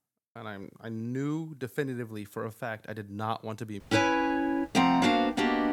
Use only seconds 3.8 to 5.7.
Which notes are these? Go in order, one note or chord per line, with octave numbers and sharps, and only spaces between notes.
C#4 E4 B4 C#5 G#5
C3 F3 A3 C4 F#5 A#5
A#3 B3 D4 F#4 C5 F5
A#3 B3 D4 F#4 G4 D#5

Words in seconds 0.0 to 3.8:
and I'm I knew definitively for a fact I did not want to be a